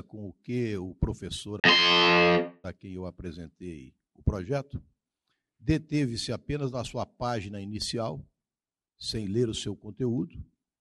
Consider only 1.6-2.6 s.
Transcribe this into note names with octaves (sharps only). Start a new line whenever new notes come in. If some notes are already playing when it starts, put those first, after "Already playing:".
F2 C6